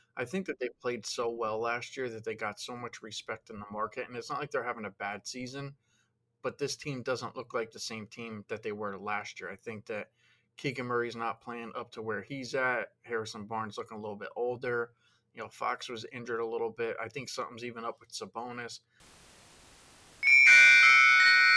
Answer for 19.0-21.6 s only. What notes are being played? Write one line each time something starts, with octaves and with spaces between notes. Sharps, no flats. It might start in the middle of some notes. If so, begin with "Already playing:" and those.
C#7 D7
F#6 G6 A#6 C7 D7 D#7
E6 C7 C#7
A#6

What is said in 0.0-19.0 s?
I think that they played so well last year that they got so much respect in the market. And it's not like they're having a bad season, but this team doesn't look like the same team that they were last year. I think that Keegan Murray's not playing up to where he's at. Harrison Barnes looking a little bit older. You know, Fox was injured a little bit. I think something's even up with Sabonis.